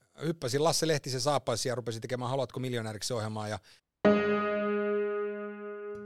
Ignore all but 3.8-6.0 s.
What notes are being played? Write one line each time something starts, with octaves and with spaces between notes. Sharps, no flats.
G#3 D#5